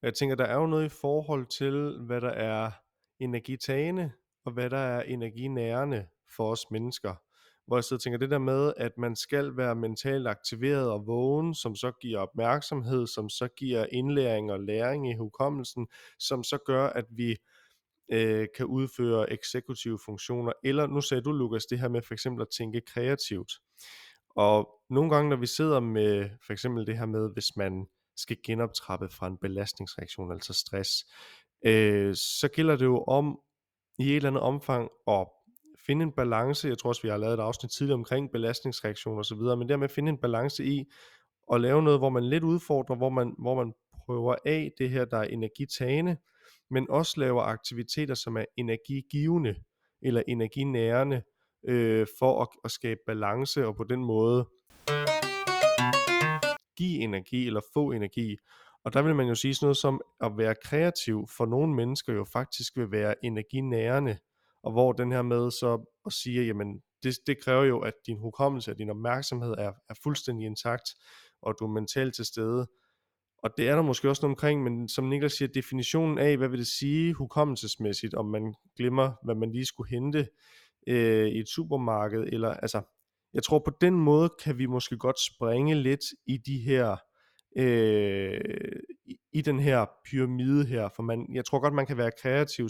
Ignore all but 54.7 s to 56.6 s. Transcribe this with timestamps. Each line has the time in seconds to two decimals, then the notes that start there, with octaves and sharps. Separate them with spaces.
54.88 D3
55.07 D#4
55.22 G4
55.47 F#4
55.63 D#5
55.78 B2
55.93 C#5
56.07 F4
56.21 D#3
56.43 D4